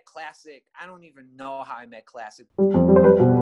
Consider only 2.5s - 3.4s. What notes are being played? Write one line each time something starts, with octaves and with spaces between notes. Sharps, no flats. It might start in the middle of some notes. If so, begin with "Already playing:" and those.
G3
F2
G3
C5
G3 B4
B2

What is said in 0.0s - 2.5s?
Classic. I don't even know how I met Classic,